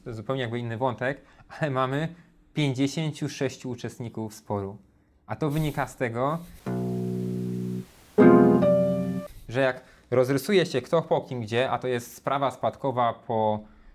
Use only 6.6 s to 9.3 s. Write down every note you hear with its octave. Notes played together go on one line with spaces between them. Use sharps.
B1
F#2 C3 F3 G#3 B3 F4
D5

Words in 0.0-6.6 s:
To jest zupełnie jakby inny wątek, ale mamy 56 uczestników sporu. A to wynika z tego,